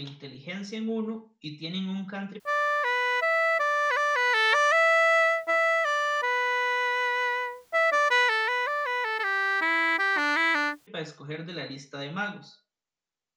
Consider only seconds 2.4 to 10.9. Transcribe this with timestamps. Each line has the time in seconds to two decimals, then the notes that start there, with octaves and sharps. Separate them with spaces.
2.47 D5
2.84 B4
3.22 E5
3.60 D5
3.91 B4
3.97 D5
4.16 B4
4.34 A4
4.54 D5
4.72 E5
5.48 E5
5.85 D5
6.23 B4
7.73 E5
7.92 D5
8.11 B4
8.29 A4
8.48 B4
8.67 D5
8.86 B4
9.05 A4
9.19 A4
9.24 G4
9.61 E4
9.99 G4
10.17 D4
10.36 E4
10.55 D4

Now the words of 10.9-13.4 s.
para escoger de la lista de magos